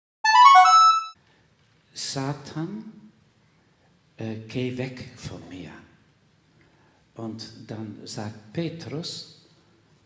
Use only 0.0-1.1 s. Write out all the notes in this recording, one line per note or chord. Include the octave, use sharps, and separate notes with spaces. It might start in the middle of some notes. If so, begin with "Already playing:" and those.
A5
B5
C#6
F#5
E6